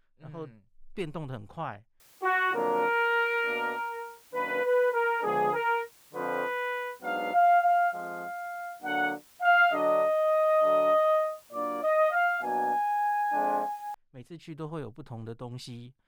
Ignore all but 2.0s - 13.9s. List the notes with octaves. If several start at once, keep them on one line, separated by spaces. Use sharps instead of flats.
F#4
F2 D3 F#3 A#3 D4 A#4
B2 A#3 D4
F#2 D#3 A#3 D4 B4
B4
A#4
D3 F3 G#3 B3 D4 G#4
A#4
F2 D3 F3 B4
G#2 F#3 B3 D4 F5
F5
F5
F2 F3 G#3 F5
D3 F#3 A#3 D4 F#5
F5
D3 F#3 D4 D#5
D3 F#3 D4
A#2 F#3 A#3 D4 D5
D#5
F5
B2 F#3 A#3 D4 G#5
F2 F3 G#3 D4